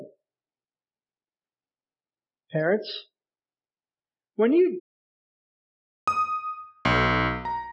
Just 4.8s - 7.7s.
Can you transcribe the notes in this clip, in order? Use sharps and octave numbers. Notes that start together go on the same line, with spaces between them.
D#6
B1
A#5